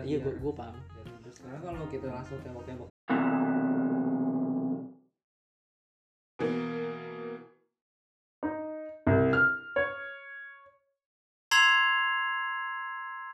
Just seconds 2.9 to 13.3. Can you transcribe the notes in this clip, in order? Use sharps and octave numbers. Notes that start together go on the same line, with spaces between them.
B1 C3 E3
B2 E3 A#3
D#4
C2
F6
C#5
A#5 C6 E6 G#6 C7 F7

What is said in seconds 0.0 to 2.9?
iya gue gue paham. Jadi terus sekarang kalau kita langsung tembak-tembak